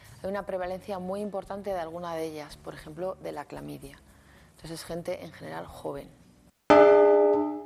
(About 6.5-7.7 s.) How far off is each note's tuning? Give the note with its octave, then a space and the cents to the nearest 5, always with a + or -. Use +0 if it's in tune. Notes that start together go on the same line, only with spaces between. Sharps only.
D4 +30 G#4 -15 E5 +0